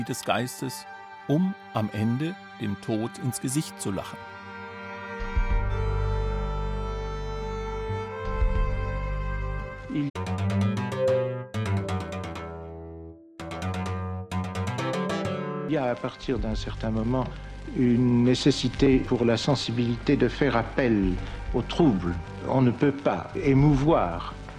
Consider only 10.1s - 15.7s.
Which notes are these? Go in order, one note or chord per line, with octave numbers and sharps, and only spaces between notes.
F#2
F#2
G2
G2
A2
B2
C3
B2
A2
G2
E2
F#2
E2
F#2
E2
E2
E2
E2
F#2
F#2
F#2
F#2
F#2
F#2
B2
C3 E3
D3 F#3
E3 G3
D3 F#3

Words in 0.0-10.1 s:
des Geistes, um am Ende dem Tod ins Gesicht zu lachen. il